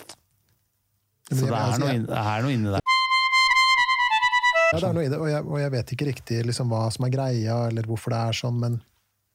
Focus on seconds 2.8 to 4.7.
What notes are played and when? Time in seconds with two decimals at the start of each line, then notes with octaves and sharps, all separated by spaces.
2.87 C6
3.10 C6
3.31 C6
3.50 B5
3.54 C6
3.77 B5
3.87 C6
3.98 B5
4.10 A5
4.21 B5
4.32 B5
4.42 B5
4.54 E5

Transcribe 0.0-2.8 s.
Så det er, altså, noe, det er noe inni der.